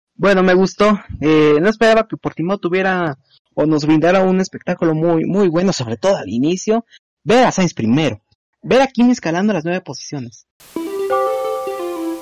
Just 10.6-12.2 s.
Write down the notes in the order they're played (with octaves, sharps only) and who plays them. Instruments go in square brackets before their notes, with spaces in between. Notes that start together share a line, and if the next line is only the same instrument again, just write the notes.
[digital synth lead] E4
G4
G4
[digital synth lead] G4 [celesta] C5 G5 D6
[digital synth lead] A4
A4
G4
F4
E4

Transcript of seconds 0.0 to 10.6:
Bueno, me gustó. Eh, no esperaba que Portimao tuviera o nos brindara un espectáculo muy, muy bueno, sobre todo al inicio. Ver a Sainz primero. Ver a Kimi escalando las nueve posiciones.